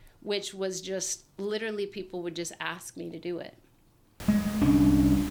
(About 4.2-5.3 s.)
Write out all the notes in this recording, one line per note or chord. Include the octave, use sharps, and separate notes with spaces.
G#3
C2 C#4 D4